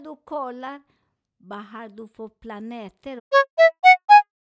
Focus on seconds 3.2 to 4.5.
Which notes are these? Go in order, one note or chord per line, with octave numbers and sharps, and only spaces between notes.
C#5
E5
F#5
G#5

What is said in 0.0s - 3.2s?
du kollar vad har du för planeter